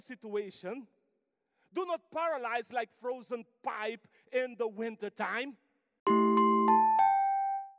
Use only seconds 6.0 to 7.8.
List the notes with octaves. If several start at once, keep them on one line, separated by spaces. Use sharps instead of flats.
A3 E4 G4 C6
C6
A5
G5